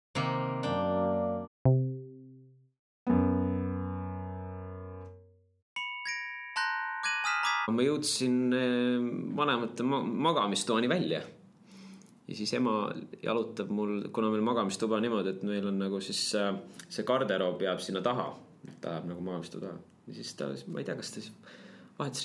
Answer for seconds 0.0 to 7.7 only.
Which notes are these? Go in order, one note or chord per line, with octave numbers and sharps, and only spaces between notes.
C3 D#3 A#3
F#2 A#3 D4 D5 G5
C3
F#2 B3
B5 C#7 F7
G#6 A#6 D7
A5 A#5 C6 F#6 G6 A#6
D6 F#6 G#6 A#6 D#7 F#7
G#5 D#6 F6 B6 E7
A#5 B5 D6 D#6 G#6 B6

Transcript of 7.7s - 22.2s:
ma jõudsin eh, vanemate magamistoani välja. Ja siis ema jalutab mul, kuna meil magamistuba niimoodi, et meil on nagu siis äh, see garderoob jääb sinna taha, ta läheb nagu magamistoa taha ja siis ta, ma ei tea, kas ta siis vahetas